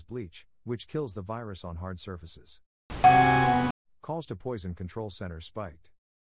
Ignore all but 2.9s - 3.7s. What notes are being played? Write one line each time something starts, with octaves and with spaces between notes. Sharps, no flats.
C3 F#4 F#5 G#5
B3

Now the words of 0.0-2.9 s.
bleach, which kills the virus on hard surfaces.